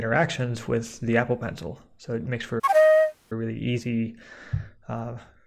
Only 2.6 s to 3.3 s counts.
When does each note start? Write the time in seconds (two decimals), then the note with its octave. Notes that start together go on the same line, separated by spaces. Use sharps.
2.63 C#6
2.69 G5
2.74 D#5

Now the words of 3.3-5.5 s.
a really easy, uh,